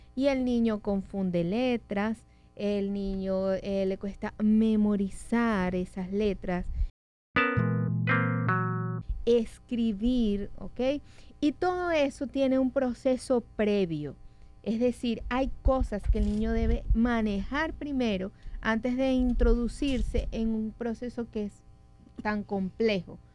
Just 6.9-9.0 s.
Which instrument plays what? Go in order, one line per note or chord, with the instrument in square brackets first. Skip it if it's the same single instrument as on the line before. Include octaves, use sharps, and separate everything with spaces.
[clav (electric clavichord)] B3 A#4 A5 [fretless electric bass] C#4
[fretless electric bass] A#2 E3 G#3
[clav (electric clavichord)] A#3 C4 B4
F#3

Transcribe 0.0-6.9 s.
y el niño confunde letras, el niño eh, le cuesta memorizar esas letras,